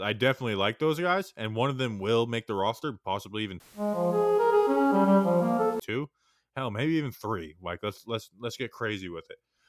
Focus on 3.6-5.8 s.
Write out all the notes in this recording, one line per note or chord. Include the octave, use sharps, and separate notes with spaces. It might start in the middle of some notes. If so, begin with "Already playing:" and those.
G#3
F3
G#4
A#4
G#4
C#4
G3
G3
F3
A#3
A4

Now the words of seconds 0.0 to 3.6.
I definitely like those guys, and one of them will make the roster, possibly even